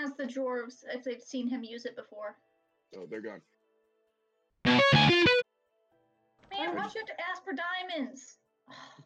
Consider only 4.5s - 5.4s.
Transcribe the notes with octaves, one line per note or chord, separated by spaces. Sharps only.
B2
C#5
D2 G#5
F4
B4